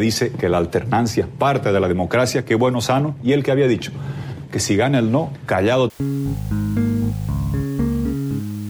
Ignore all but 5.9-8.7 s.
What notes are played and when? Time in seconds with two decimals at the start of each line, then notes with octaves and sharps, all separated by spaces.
6.00 C#3
6.26 G#1
6.51 G#2
6.77 G#1 A#3
7.02 G#1
7.29 C#2
7.54 C#3
7.79 C#2 A#3
8.05 C#3
8.31 G#2